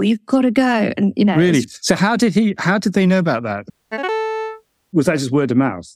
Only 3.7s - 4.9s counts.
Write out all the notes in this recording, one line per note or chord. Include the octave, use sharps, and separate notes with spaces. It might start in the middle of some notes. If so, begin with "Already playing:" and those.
A3
C#4
F#4
A4